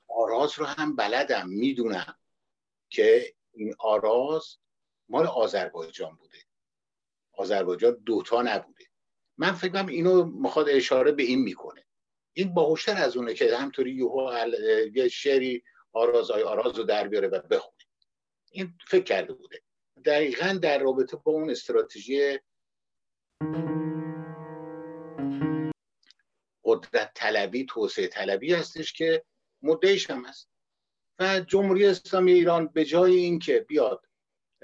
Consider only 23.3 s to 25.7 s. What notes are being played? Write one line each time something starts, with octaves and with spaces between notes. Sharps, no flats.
D#3
E3
D#3
C#3
D#3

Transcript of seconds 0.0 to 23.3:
آراز رو هم بلدم. می‌دونم که این آراز مال آذربایجان بوده. آذربایجان دوتا نبوده. من فکر کنم اینو می‌خواد اشاره به این می‌کنه. این باهوشتر از اونه که همطوری یهو یه شعری آرازای آراز رو در بیاره و بخونه. این فکر کرده بوده. دقیقا در رابطه با اون استراتژی